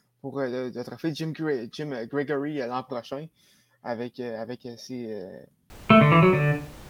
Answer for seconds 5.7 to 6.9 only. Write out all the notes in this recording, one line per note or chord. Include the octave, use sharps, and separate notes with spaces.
A3
D3
E3
F#3
D3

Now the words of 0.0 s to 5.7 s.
pour euh, le, trophée Jim, Gregory euh, l'an prochain avec, avec, ses,